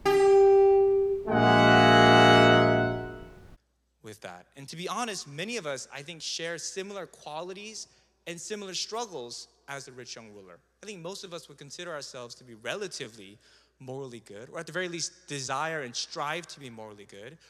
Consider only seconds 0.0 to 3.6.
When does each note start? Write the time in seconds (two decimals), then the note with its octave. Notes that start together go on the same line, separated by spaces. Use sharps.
0.05 G4
1.28 A#1 G#3 A#3 F#4 E5 F#5